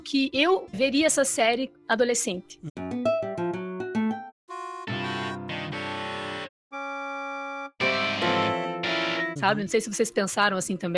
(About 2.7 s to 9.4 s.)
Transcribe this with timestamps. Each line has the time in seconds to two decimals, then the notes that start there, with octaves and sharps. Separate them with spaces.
2.77 F#2
2.91 B3
3.05 E5
3.22 G3
3.38 F3
3.53 F#3
3.80 F#4
3.95 A3
4.11 G5
4.49 F4 F#4
4.88 G2 C3 E4 F4 A4
5.03 F#4 G5
5.49 D#3 D4
5.72 D4 G4 A4 C#5
6.72 C#4 D6
7.81 G#2 G3 C4 C5 D5 E5 C#6 E6
8.22 E3 F3 C4 F4 A4 C#5 E5
8.84 C#4 D4 E4 A#4